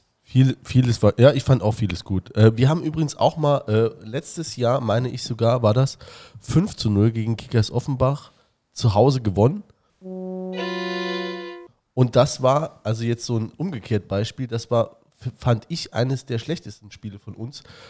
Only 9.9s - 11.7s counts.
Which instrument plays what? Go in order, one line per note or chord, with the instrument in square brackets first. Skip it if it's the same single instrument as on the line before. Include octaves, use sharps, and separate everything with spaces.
[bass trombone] F#3
[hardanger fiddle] F4 B4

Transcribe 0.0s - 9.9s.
Viel, vieles war, ja, ich fand auch vieles gut. Äh, wir haben übrigens auch mal, äh, letztes Jahr, meine ich sogar, war das 5 zu 0 gegen Kickers Offenbach zu Hause gewonnen.